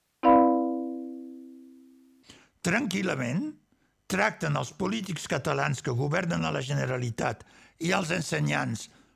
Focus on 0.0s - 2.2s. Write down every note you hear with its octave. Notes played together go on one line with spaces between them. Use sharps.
C4 E4 B4 D5 F5 B5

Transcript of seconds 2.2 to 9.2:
tranquil·lament tracten els polítics catalans que governen a la Generalitat i els ensenyants